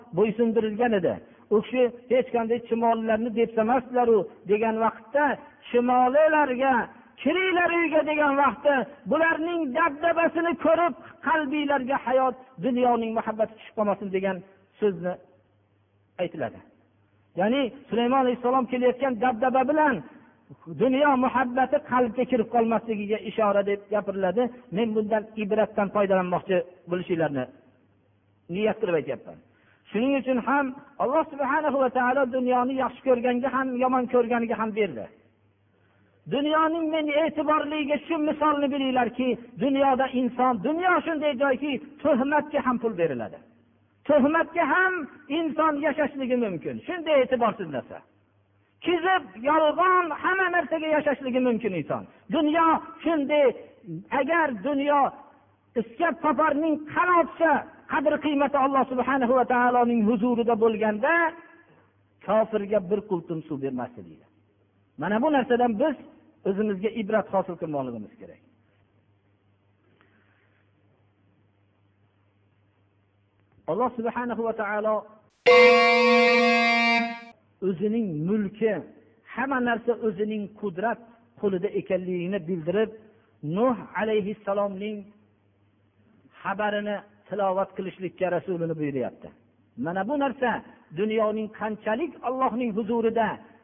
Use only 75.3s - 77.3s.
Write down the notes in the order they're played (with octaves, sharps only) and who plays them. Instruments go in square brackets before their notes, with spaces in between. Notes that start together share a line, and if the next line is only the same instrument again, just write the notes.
[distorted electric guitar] A#3 F5 [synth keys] B4 C#6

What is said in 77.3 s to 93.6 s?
o'zining mulki hamma narsa o'zining qudrat qo'lida ekanligini bildirib nuh alayhissalomning xabarini tilovat qilishlikka rasulini buyuryapti. Mana bu narsa dunyoning qanchalik allohning huzurida